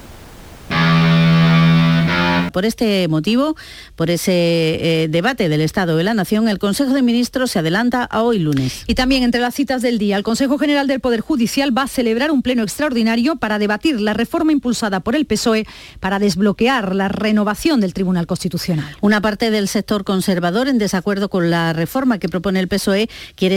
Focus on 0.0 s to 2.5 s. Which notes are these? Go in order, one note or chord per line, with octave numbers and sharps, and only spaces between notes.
E2
F2